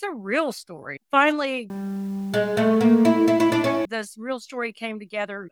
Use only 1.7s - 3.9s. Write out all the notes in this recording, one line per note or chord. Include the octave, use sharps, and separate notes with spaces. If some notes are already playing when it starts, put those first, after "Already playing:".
Already playing: G3
G#3
A3
A#3
E4
E4
E4
D4
C#4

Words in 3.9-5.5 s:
this real story came together.